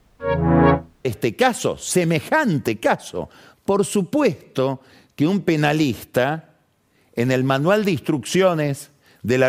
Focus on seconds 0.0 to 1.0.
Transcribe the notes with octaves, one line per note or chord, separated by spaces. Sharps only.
E2 C#3 E3 A#4 C#5
A#4 C#5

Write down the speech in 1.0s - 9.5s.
este caso, semejante caso. Por supuesto que un penalista en el manual de instrucciones de la